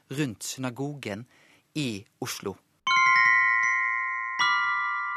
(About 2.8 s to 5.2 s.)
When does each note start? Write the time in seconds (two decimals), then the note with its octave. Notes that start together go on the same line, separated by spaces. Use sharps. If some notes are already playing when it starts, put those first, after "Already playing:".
2.87 C6 C#7
2.91 F6
2.96 C7
3.06 B6
3.16 A#6
3.25 B6
3.63 C7
4.39 B5 D6 F6 B6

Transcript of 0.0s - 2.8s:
rundt synagogen i Oslo.